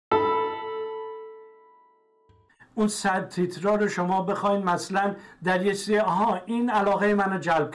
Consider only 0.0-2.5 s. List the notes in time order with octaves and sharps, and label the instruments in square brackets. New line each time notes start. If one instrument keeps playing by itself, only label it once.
[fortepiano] A4 [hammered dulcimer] B5